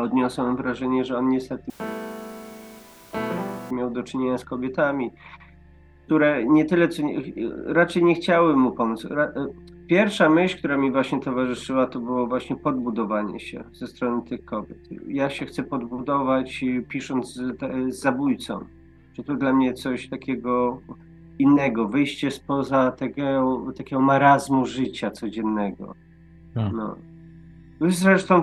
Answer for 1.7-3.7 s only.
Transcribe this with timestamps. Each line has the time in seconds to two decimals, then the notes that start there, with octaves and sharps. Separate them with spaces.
1.80 G3 A3 B3 E4
3.13 B2 A3 B3 E4
3.31 F3
3.37 G3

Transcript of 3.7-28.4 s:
miał do czynienia z kobietami, które nie tyle, co nie, raczej nie chciały mu pomóc. Pierwsza myśl, która mi właśnie towarzyszyła, to było właśnie podbudowanie się ze strony tych kobiet. Ja się chcę podbudować pisząc z, z zabójcą. Że to dla mnie coś takiego innego, wyjście spoza takiego, takiego marazmu życia codziennego. Tak. No. Zresztą